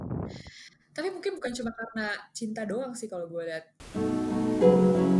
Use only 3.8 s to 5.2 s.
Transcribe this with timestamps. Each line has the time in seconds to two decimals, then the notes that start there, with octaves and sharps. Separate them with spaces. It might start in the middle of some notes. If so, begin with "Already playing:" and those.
3.94 B2 A3 D#4
4.28 B2 A3 D#4
4.61 C#3 F#3 C#4 G#4 B4
4.94 C#3 F#3 C#4 E4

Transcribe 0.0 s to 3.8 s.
Tapi mungkin bukan cuma karena cinta doang sih kalau gue lihat.